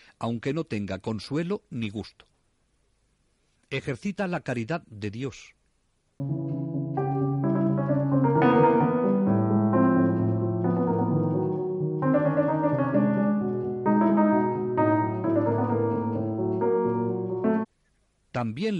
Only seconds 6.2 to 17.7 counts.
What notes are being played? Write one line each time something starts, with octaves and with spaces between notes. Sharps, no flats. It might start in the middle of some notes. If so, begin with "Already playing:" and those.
Already playing: C#3
E3
E3
C#3
C#3 G4
C#3
G3 E4
E4
C#3
C#4
C#3 D4
C#3 C4
A#3
E3 A#3
B3
A#3
E3 B3
A#3
E3 B3
G3
A2
G#3
F3 C4
A2
A2
F3
F3 B3
B3
A2 A#3
B3
D#3
F#3
F#3
D#3
D#3 C4
D4
D#3 C#4
D4
D#3 D#4
D4
C3
C#4
G#3 D4
G#3
B2
B2
G#3 D#4
E4
G#3
D#4
B2
B2
A2 D#4
F#3
A2 E4
D4
A2 A#3
B3
A2 A#3
A2
A2
F#3
F#3 A#3
A#2
F#3
F#3
A3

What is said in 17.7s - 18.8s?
también